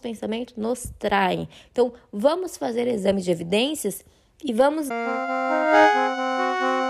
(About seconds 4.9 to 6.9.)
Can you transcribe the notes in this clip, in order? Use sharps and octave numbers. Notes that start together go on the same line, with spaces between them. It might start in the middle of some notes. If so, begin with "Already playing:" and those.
Already playing: A#3 F5
C4
C4
D#4
G#4 F#5
C4
C4
F#4
C4